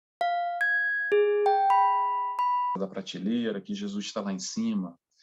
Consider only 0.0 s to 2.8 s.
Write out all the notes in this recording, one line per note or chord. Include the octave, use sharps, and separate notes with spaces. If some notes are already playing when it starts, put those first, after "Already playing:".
F5
G#6
G#4
G5
B5
B5